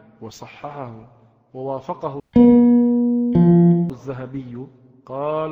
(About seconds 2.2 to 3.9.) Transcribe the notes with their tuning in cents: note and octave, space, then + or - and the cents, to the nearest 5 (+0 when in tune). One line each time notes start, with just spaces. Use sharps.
B3 -45
F3 -25